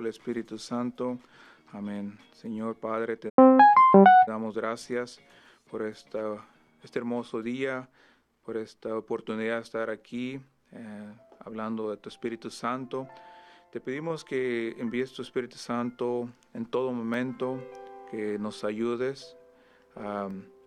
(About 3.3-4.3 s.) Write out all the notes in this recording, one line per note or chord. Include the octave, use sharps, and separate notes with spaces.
C4
G#5
C6
G3
F#5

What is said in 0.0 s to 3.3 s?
el Espíritu Santo. Amén. Señor Padre, te